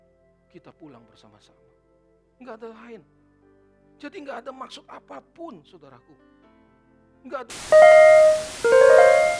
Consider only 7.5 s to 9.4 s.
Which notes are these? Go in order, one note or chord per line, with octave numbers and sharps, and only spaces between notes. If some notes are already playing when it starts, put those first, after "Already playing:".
D#5
F5
D#5
A#4
C5
C#5
D#5
F5